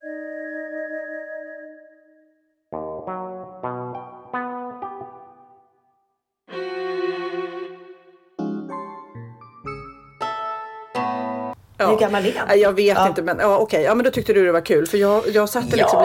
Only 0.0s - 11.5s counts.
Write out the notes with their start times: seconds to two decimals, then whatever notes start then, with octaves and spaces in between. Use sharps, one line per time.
0.02 D#4 D5 D#5 G#6
2.73 D#2
3.07 F#3
3.63 B2
3.95 G5
4.34 B3
4.82 G4
6.49 F3 F#4
8.39 F3 G#3 C#4 D#4 F4 F#4
8.69 G4 C#5 A5 C6
9.15 A#2
9.41 D6
9.64 G#1 C#3 G#4 D#6 E6 C#7
10.21 A4 E5
10.95 A2 B3